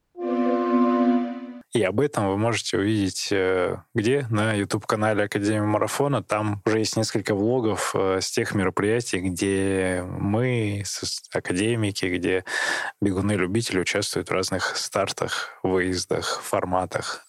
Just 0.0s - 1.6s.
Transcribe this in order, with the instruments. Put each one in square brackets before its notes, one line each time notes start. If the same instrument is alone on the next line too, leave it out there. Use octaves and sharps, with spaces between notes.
[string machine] B3 C4 D5 [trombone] F4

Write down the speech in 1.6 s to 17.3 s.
И об этом вы можете увидеть э, где? На YouTube-канале Академии Марафона. Там уже есть несколько влогов э, с тех мероприятий, где мы, академики, где бегуны-любители участвуют в разных стартах, выездах, форматах.